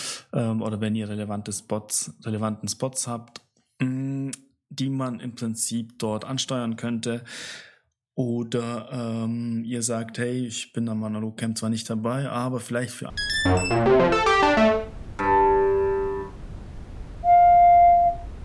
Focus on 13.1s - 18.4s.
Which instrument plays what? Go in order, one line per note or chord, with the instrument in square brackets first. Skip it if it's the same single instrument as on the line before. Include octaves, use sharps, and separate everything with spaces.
[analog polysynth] G#6
A6
F#2
E7
A#2
C3
F3
A4
G4
D4
A3
[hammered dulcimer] G2
[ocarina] F5